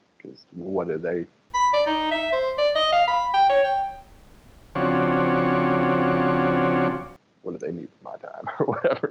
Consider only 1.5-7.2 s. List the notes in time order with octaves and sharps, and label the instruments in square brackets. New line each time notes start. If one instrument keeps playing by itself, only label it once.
[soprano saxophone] B5
D5
D#4
E5
C5
D5
D#5
F5
B5
G5
C#5
G5
[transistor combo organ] C#3 F3 C4 D4 F#4 C#5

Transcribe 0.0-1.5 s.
Because what do they,